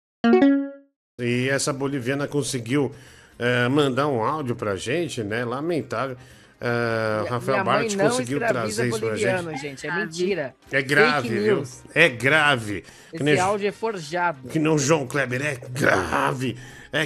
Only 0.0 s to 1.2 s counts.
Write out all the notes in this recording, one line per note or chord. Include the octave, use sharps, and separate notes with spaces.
A#3
F#4
C#4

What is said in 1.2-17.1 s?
e essa boliviana conseguiu eh, mandar um áudio pra gente, né? Lamentável. O Rafael Bart conseguiu trazer isso pra gente. gente. É mentira. É grave, Fake viu? news. É grave. Que Esse nem- áudio é forjado. Que não João Kleber, é grave. É